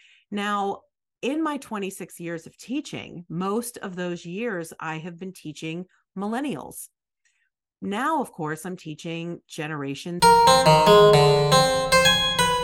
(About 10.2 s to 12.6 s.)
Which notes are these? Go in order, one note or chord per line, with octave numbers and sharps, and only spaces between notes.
A#4
C4
D#3
G#3
D3
C4
C5
G#5
B4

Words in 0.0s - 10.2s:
Now, in my 26 years of teaching, most of those years I have been teaching millennials. Now, of course, I'm teaching Generation